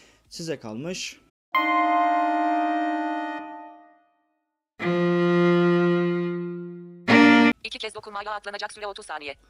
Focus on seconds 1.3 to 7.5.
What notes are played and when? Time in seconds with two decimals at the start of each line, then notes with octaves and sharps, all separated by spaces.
1.55 D4 D#4 D#5 F5 C6
4.80 F3
7.07 A#3 D4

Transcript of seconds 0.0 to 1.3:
size kalmış.